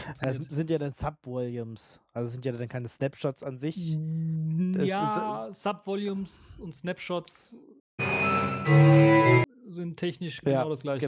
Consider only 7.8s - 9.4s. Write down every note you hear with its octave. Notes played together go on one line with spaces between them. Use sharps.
C2 F#2 D#7
E6
A2 D3 D#3 B6
E3 B5
B2 C7